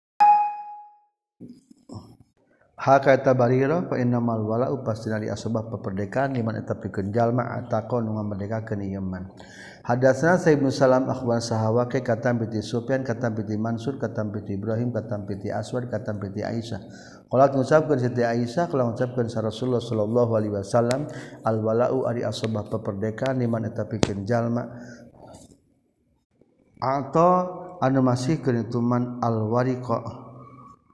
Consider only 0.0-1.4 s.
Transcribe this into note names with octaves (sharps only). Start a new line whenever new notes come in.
G#5